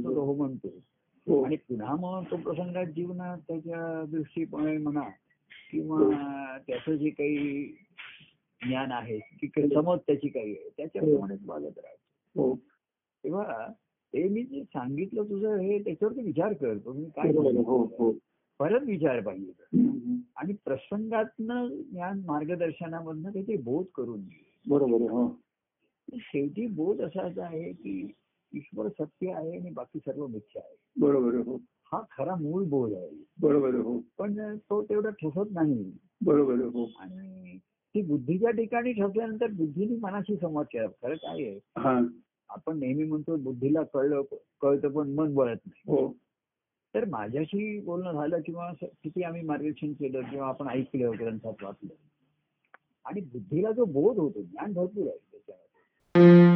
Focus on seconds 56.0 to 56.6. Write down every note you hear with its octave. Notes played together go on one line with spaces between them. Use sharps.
F3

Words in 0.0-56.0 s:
हो म्हणतो. हो. आणि पुन्हा मग तो प्रसंगात जीवनात त्याच्या दृष्टीपणे म्हणा किंवा त्याचं जे काही ज्ञान आहे की काही समज त्याची काही आहे त्याच्याप्रमाणेच वागत राहायचं. हो. तेव्हा ते मी जे सांगितलं तुझं हे त्याच्यावरती विचार कर तुम्ही काय हो हो. परत विचार पाहिजे. आणि प्रसंगातनं ज्ञान मार्गदर्शनामधनं त्याचे बोध करून. बरोबर हो. शेवटी बोध असाच आहे की ईश्वर सत्य आहे आणि बाकी सर्व मिथ्या आहे. बरोबर हो. हा खरा मूळ बोध आहे. बरोबर हो. पण तो तेवढा ठसत नाही. बरोबर हो. आणि ती बुद्धीच्या ठिकाणी ठसल्यानंतर बुद्धीने मनाशी संवाद केला. खरं काय आहे? आपण नेहमी म्हणतो बुद्धीला कळलं कळतं पण मन वळत नाही. हो. तर माझ्याशी बोलणं झालं किंवा किती आम्ही मार्गदर्शन केलं किंवा आपण ऐकलं ग्रंथात वाचलं आणि बुद्धीला जो बोध होतो ज्ञान भरपूर आहे त्याच्यामध्ये.